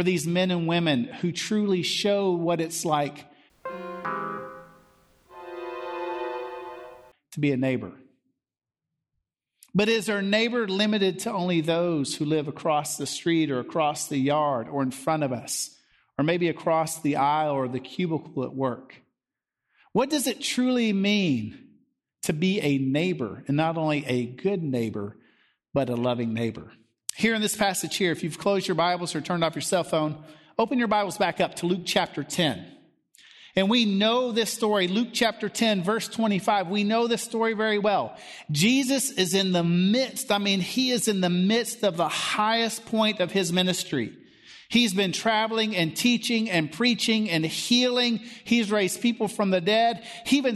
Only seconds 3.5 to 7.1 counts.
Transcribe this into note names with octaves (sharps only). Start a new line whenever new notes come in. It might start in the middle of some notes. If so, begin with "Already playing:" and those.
F#3 F4 C5
E3 G#3 C4 G4
F4 F#4 B4 C5 D#5 A5